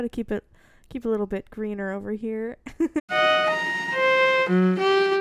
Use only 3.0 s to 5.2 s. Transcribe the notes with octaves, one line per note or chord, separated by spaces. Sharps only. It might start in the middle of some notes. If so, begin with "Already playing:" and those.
D#5 F#5
A#5
C5
F#3
G4